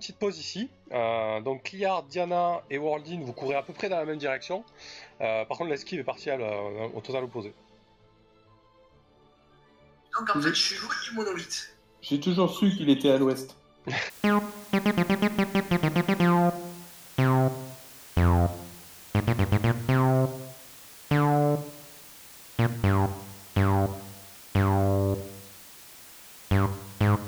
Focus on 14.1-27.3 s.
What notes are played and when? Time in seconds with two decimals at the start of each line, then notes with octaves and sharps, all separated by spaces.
14.24 G#3
14.73 G3
14.86 G#3
14.98 F3
15.10 G3
15.22 G#3
15.38 G3
15.55 G3
15.71 F3
15.83 D#3
15.96 F3
16.08 G3
16.20 F3
17.18 C3
18.17 F2
19.15 G#2
19.27 A#2
19.39 G2
19.52 G#2
19.64 A#2
19.89 C3
21.11 D3
22.59 A#2
22.84 G2
23.56 G2
24.55 G2
26.51 G2
27.01 G#2